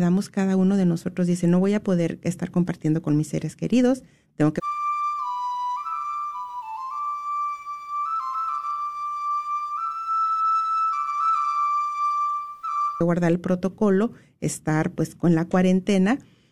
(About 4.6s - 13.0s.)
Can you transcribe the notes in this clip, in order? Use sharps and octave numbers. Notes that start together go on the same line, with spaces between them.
D6
C6
B5
D6
E6
D6
B5
B5
A5
C6
D6
E6
C6
E6
D6
D6
E6
D6
D6
E6
D6
E6
D6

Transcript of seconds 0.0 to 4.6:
damos cada uno de nosotros dice, no voy a poder estar compartiendo con mis seres queridos, tengo que